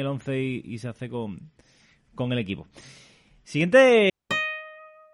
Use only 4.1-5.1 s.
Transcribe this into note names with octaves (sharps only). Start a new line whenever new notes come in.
D#5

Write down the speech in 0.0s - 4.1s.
el 11 y, se hace con, con el equipo. Siguiente